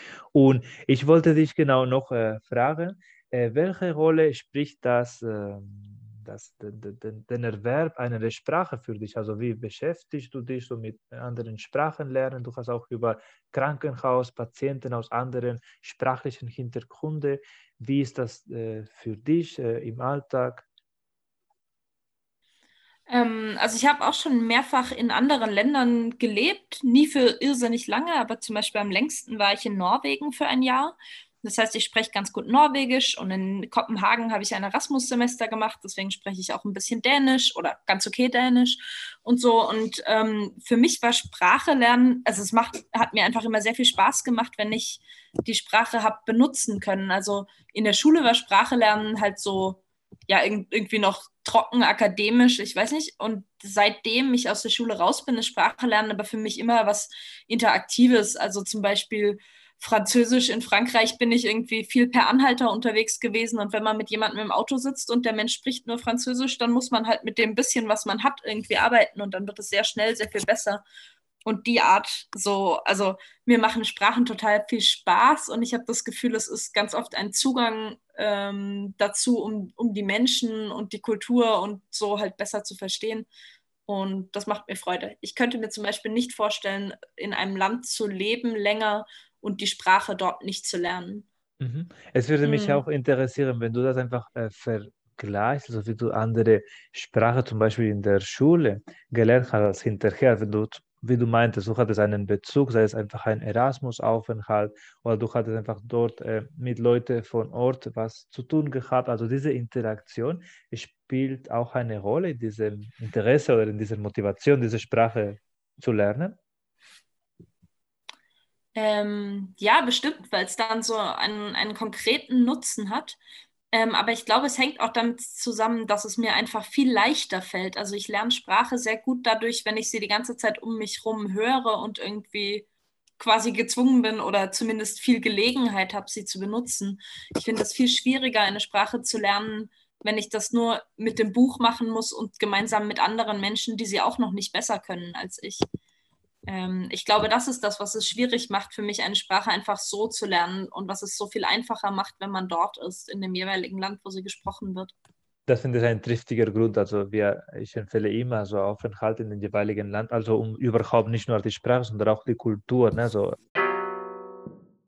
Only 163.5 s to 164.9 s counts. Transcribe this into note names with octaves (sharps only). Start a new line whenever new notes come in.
F#3 B3 F4 G4 B4 D#5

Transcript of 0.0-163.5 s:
Und ich wollte dich genau noch äh, fragen, äh, welche Rolle spricht das, äh, das den, den, Erwerb einer Sprache für dich? Also wie beschäftigst du dich so mit anderen Sprachen lernen? Du hast auch über Krankenhaus, Patienten aus anderen sprachlichen Hintergründen. Wie ist das äh, für dich äh, im Alltag? Ähm, also ich habe auch schon mehrfach in anderen Ländern gelebt, nie für irrsinnig lange, aber zum Beispiel am längsten war ich in Norwegen für ein Jahr das heißt, ich spreche ganz gut Norwegisch und in Kopenhagen habe ich ein Erasmus-Semester gemacht, deswegen spreche ich auch ein bisschen Dänisch oder ganz okay Dänisch und so. Und ähm, für mich war Sprache lernen, also es macht, hat mir einfach immer sehr viel Spaß gemacht, wenn ich die Sprache habe benutzen können. Also in der Schule war Sprache lernen halt so, ja, irgendwie noch trocken akademisch, ich weiß nicht. Und seitdem ich aus der Schule raus bin, ist Sprache lernen aber für mich immer was Interaktives. Also zum Beispiel Französisch in Frankreich bin ich irgendwie viel per Anhalter unterwegs gewesen. Und wenn man mit jemandem im Auto sitzt und der Mensch spricht nur Französisch, dann muss man halt mit dem bisschen, was man hat, irgendwie arbeiten. Und dann wird es sehr schnell sehr viel besser. und die Art so, also mir machen Sprachen total viel Spaß und ich habe das Gefühl, es ist ganz oft ein Zugang ähm, dazu, um, um die Menschen und die Kultur und so halt besser zu verstehen. Und das macht mir Freude. Ich könnte mir zum Beispiel nicht vorstellen, in einem Land zu leben länger und die Sprache dort nicht zu lernen. Mhm. Es würde mich Mhm. auch interessieren, wenn du das einfach äh, vergleichst, also wie du andere Sprache zum Beispiel in der Schule gelernt hast als hinterher, wenn du, wie du meintest, du hattest einen Bezug, sei es einfach ein Erasmus-Aufenthalt oder du hattest einfach dort äh, mit Leuten von Ort was zu tun gehabt. Also diese Interaktion spielt auch eine Rolle in diesem Interesse oder in dieser Motivation, diese Sprache zu lernen. Ähm, ja, bestimmt, weil es dann so einen, einen konkreten Nutzen hat. Ähm, aber ich glaube, es hängt auch damit zusammen, dass es mir einfach viel leichter fällt. Also ich lerne Sprache sehr gut dadurch, wenn ich sie die ganze Zeit um mich herum höre und irgendwie quasi gezwungen bin oder zumindest viel Gelegenheit habe, sie zu benutzen. Ich finde es viel schwieriger, eine Sprache zu lernen, wenn ich das nur mit dem Buch machen muss und gemeinsam mit anderen Menschen, die sie auch noch nicht besser können als ich ich glaube, das ist das, was es schwierig macht für mich, eine Sprache einfach so zu lernen und was es so viel einfacher macht, wenn man dort ist, in dem jeweiligen Land, wo sie gesprochen wird. Das finde ich ein triftiger Grund. Also wir, ich empfehle immer so Aufenthalt in dem jeweiligen Land, also um überhaupt nicht nur die Sprache, sondern auch die Kultur, ne? so